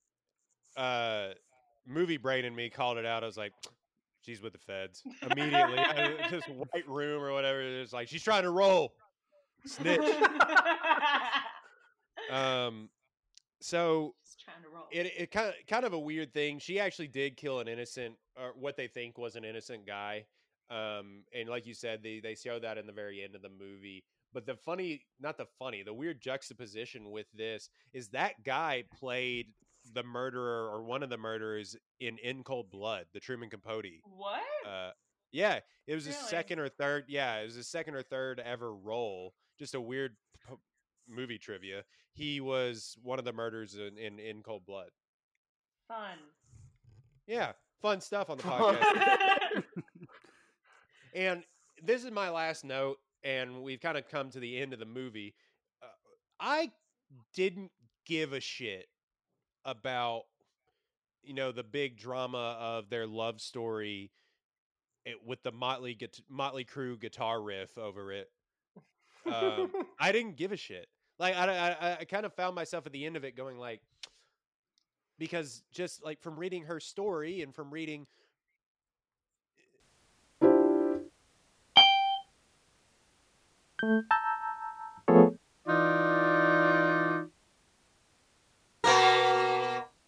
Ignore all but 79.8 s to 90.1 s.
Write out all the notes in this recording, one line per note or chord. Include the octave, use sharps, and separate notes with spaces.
D4 E4 F4 G4 C5
G5
A3 G6
A5 A#5 E6 G6
F3 A3 B3 G#4 A4 C#5
E3 D#4 F4 D5
B2 A#3 A#4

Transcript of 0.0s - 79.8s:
Uh, movie brain and me called it out. I was like, she's with the feds immediately. I- this white room or whatever. It's like she's trying to roll. Snitch. Um, so Just trying to roll. it it kind of kind of a weird thing. She actually did kill an innocent, or what they think was an innocent guy. Um, and like you said, they they show that in the very end of the movie. But the funny, not the funny, the weird juxtaposition with this is that guy played the murderer or one of the murderers in In Cold Blood, the Truman Capote. what? Uh, Yeah, it was his Really? second or third. Yeah, it was his second or third ever role. Just a weird p- movie trivia. He was one of the murders in in, in Cold Blood. Fun. Yeah, fun stuff on the podcast. and this is my last note, and we've kind of come to the end of the movie. Uh, I didn't give a shit about you know the big drama of their love story it, with the Motley Motley Crue guitar riff over it. Um, I didn't give a shit. Like I, I, I kind of found myself at the end of it going like, because just like from reading her story and from reading eh,